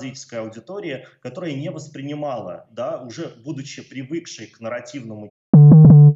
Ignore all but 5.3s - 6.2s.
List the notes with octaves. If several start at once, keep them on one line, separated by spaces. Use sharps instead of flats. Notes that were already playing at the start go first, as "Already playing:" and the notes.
D3
D#3
C#3
D3